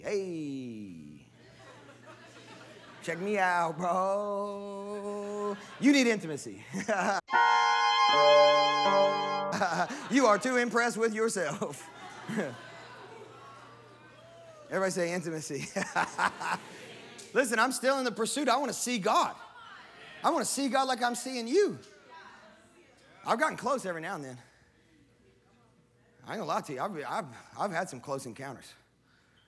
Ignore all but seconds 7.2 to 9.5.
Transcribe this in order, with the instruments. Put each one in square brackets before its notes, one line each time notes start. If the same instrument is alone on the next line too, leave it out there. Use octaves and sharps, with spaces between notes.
[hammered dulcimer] A#4 F#5 A5 [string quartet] G#5 C6
[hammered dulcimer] D3 G#4
G3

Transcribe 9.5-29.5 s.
you are too impressed with yourself. Everybody say intimacy. Listen, I'm still in the pursuit. I want to see God. I want to see God like I'm seeing you. I've gotten close every now and then. I ain't gonna lie to you, I've, I've, I've had some close encounters.